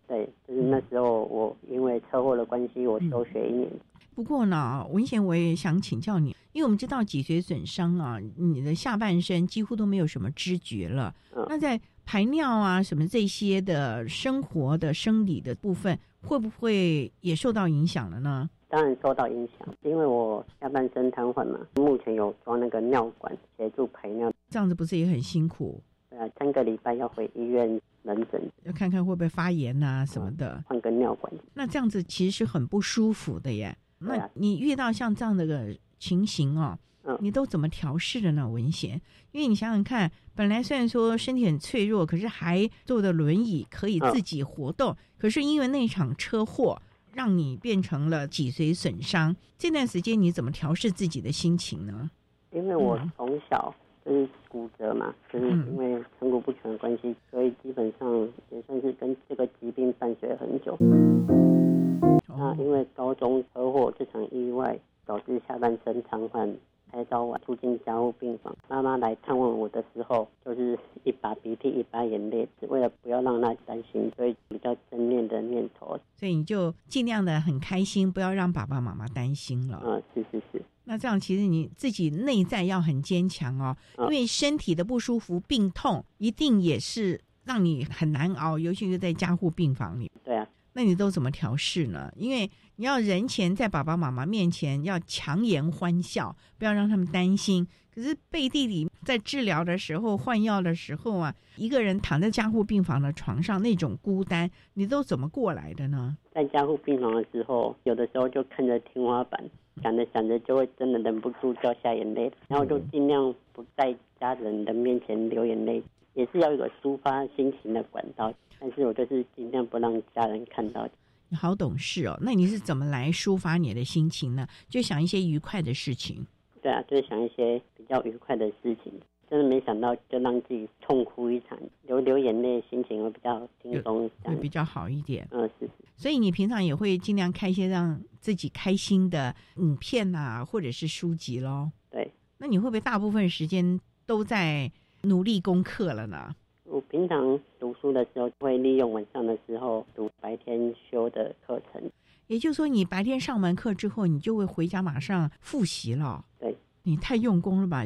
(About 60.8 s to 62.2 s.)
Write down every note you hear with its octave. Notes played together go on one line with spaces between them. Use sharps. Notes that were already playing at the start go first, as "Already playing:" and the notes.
Already playing: A#2 F3
D#4
C3 F3 D#4
C3 D#3 F4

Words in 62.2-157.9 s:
哦那因为高中车祸这场意外导致下半身瘫痪，开刀完住进加护病房。妈妈来探望我的时候，就是一把鼻涕一把眼泪，只为了不要让她担心，所以比较正面的念头。所以你就尽量的很开心，不要让爸爸妈妈担心了。嗯，是是是。那这样其实你自己内在要很坚强哦，因为身体的不舒服、病痛一定也是让你很难熬，尤其是在加护病房里。对啊，那你都怎么调试呢？因为你要人前在爸爸妈妈面前要强颜欢笑，不要让他们担心。可是背地里在治疗的时候、换药的时候啊，一个人躺在加护病房的床上，那种孤单，你都怎么过来的呢？在加护病房的时候，有的时候就看着天花板，想着想着就会真的忍不住掉下眼泪，然后就尽量不在家人的面前流眼泪，也是要有一个抒发心情的管道。但是我就是尽量不让家人看到。你好懂事哦，那你是怎么来抒发你的心情呢？就想一些愉快的事情。对啊，就是想一些比较愉快的事情。真的没想到，就让自己痛哭一场，流流眼泪，心情会比较轻松，会比较好一点。嗯，是是。所以你平常也会尽量看一些让自己开心的影片啊、或者是书籍喽。对。那你会不会大部分时间都在努力功课了呢？我平常读书的时候，会利用晚上的时候读白天修的课程。也就是说，你白天上完课之后，你就会回家马上复习了。对，你太用功了吧？